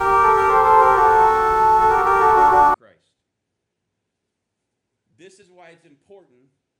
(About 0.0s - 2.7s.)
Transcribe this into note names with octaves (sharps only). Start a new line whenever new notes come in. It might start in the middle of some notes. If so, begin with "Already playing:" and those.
Already playing: G4 A#4
A4
A#4
A4 C5
A4 C5
G4 A#4
F#4 A4
A4
G4 A#4
G4 A#4
F#4 A4
D4 F#4
D4 F#4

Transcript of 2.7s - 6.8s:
Christ. This is why it's important